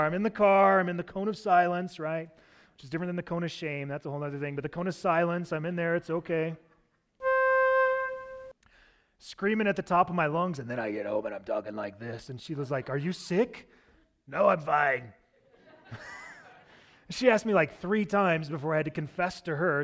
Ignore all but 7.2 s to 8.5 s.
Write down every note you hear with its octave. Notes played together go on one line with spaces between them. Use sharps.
C5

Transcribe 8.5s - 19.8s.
Screaming at the top of my lungs. And then I get home and I'm talking like this. And she was like, Are you sick? No, I'm fine. she asked me like three times before I had to confess to her.